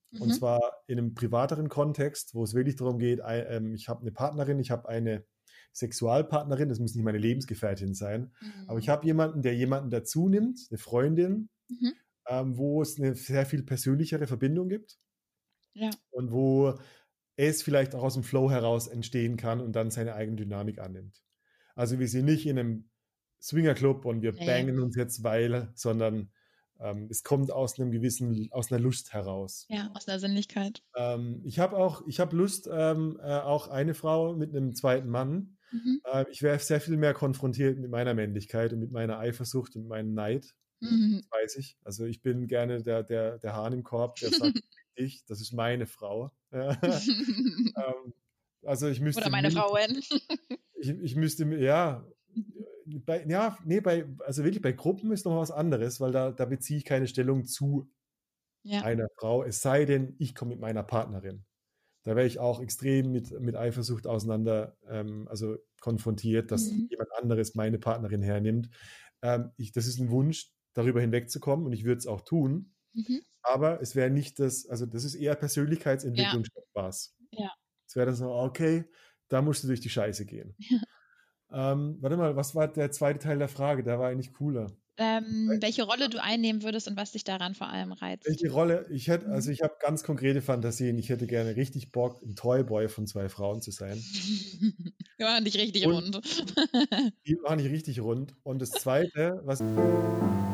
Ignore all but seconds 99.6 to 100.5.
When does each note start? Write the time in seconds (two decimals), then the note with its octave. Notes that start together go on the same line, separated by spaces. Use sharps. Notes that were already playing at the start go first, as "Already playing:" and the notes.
Already playing: A2
99.77 F3 A3
100.21 G2